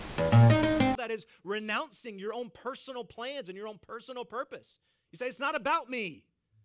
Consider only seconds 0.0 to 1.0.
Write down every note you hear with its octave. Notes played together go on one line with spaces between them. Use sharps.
E2
A#2
D#4
D#4
C4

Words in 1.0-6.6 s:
that is renouncing your own personal plans and your own personal purpose? You say, it's not about me,